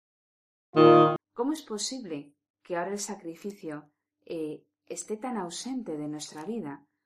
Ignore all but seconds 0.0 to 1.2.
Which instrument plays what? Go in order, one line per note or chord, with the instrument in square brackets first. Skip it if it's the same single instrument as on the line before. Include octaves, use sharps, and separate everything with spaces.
[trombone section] A#2 F4 [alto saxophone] D#3